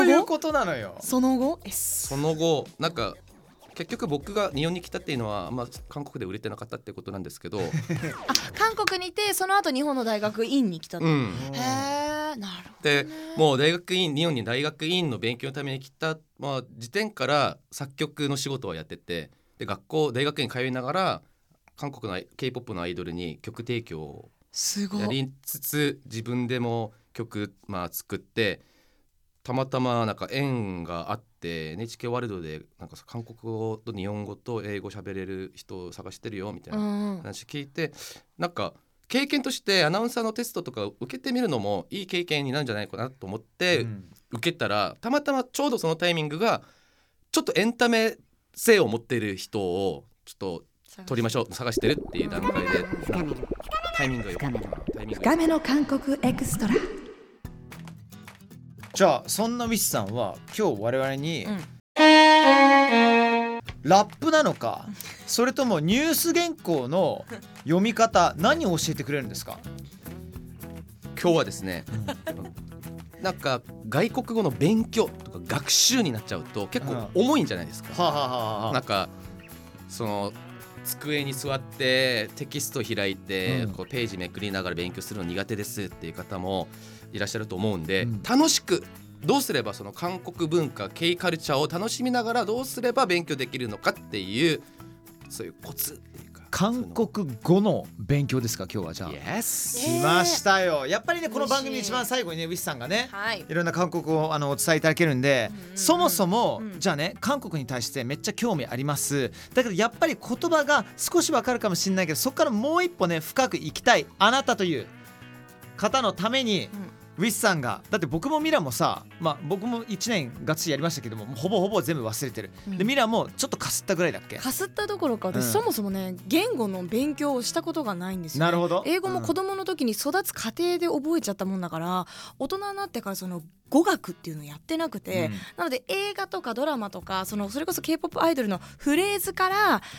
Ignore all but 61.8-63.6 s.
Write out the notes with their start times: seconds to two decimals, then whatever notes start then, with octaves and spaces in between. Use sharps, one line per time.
61.98 D#4
62.45 C#4
62.91 A#3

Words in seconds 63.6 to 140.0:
ラップなのかそれともニュース原稿の読み方何を教えてくれるんですか？今日はですねなんか外国語の勉強とか学習になっちゃうと結構重いんじゃないですか。はあ、はあはあはあ。なんかその机に座ってテキスト開いて、うん。こうページめくりながら勉強するの苦手ですっていう方もいらっしゃると思うんで、うん。楽しく どうすればその韓国文化 K カルチャーを楽しみながらどうすれば勉強できるのかっていう そういうコツっていうか韓国語の勉強ですか今日はじゃあ。Yes 来ましたよ。やっぱりねこの番組一番最後にねウィスさんがねはいいろんな韓国語をあのお伝えいただけるんで、うん。そもそも、うんじゃあね韓国に対してめっちゃ興味あります。だけどやっぱり言葉が少しわかるかもしれないけどそこからもう一歩ね深くいきたい。あなたという方のために、ウィスさんがだって僕もミラもさまあ僕も1年がっつりやりましたけどもほぼほぼ全部忘れてる、うん。でミラもちょっとかすったぐらいだっけ？かすったどころか私、うん。そもそもね言語の勉強をしたことがないんですよ、ね、なるほど。英語も子供の時に育つ過程で覚えちゃったもんだから大人になってからその語学っていうのをやってなくて、うん。なので映画とかドラマとかそのそれこそ k p o p アイドルのフレーズから